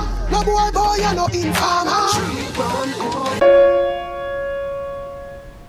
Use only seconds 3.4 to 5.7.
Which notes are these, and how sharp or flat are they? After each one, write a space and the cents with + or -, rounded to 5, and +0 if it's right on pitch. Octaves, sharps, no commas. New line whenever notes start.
F4 +0 C#5 +5